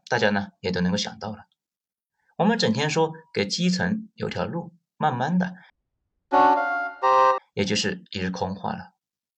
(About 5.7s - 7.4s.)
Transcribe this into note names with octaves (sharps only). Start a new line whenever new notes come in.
C#4 D4 F#4
F5
G4 C5 A#5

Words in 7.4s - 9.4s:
也就是一日空话了。